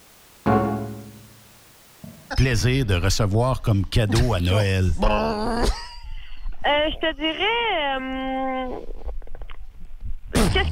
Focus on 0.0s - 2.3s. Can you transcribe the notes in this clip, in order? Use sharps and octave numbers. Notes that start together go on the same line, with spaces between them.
C#2 A2 C#3 F#4 F5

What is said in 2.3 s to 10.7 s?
plaisir de recevoir comme cadeau à Noël? Euh, je te dirais. euh, Qu'est-ce